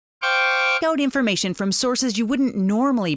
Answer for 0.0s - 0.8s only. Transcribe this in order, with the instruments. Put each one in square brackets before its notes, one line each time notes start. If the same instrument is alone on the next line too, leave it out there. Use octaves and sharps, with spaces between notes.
[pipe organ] C5 F5 G5 C#6 D6